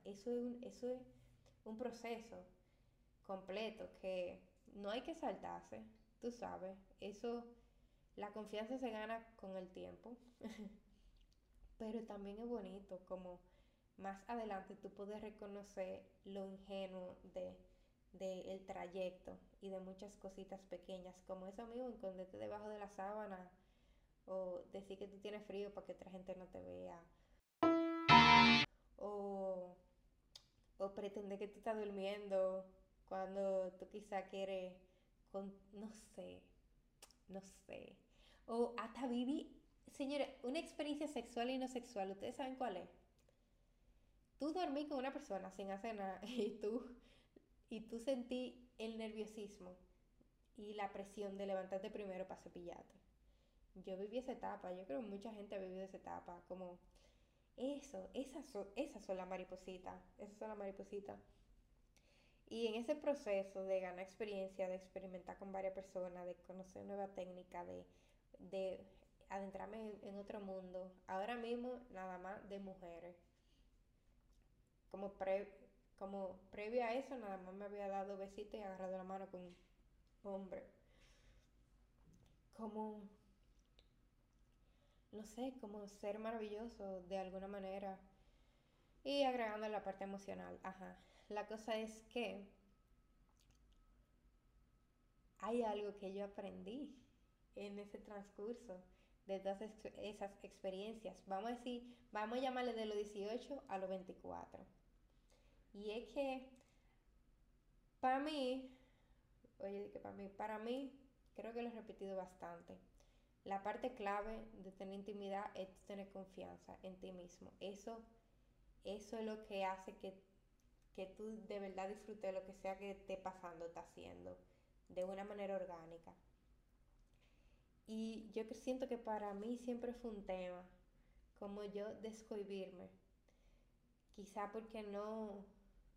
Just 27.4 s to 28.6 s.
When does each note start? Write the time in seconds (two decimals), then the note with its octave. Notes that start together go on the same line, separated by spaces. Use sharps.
27.63 E4
28.09 D#2 A#3 D4 A4 A#5 B5 E6